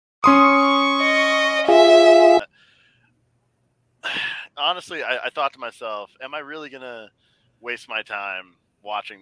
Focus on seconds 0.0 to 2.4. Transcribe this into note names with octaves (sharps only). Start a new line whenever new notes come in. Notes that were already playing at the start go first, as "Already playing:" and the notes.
C#4 C6 C#6 D#6
D#5
F4 G#4 E5